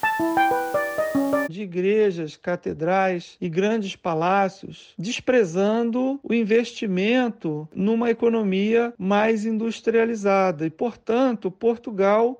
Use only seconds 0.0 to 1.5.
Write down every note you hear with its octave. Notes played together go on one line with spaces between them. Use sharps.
A5
E4
G5
B4
D5
D#5
C#4
D5